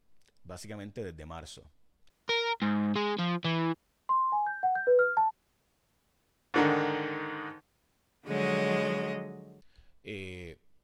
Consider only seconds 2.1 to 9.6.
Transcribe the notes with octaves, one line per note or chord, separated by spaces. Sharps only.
A#4
G#2
G#3
F3
E3
C6
G#5
G6
F#5
G6
B4
F6
A5
G#2 D3 D#3
D3 F3 F#3 G#3 C#5 D#5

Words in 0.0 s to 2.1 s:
básicamente desde marzo.